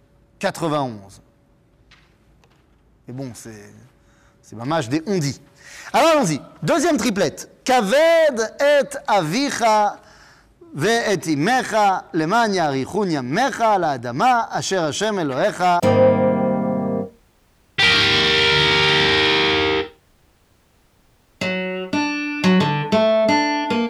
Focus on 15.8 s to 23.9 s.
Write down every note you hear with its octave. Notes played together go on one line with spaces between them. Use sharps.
G#2 C3 D#3 G3 A#3
G4 A#4
F#3
D4
F#3
D3
A3
D4
A#3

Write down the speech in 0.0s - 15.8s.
91. Mais bon, c'est c'est mamage des ondis. Alors allons-y. Deuxième triplette. Kaved et avicha ואת אמך למען יאריכון ימיך על האדמה אשר השם אלוהיך